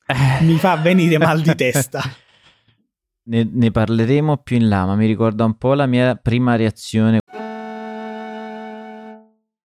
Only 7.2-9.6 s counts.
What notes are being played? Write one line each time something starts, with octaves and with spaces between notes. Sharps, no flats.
A3 F#5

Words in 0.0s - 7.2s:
mi fa venire mal di testa. Ne, ne, parleremo più in là, ma mi ricorda un po' la mia prima reazione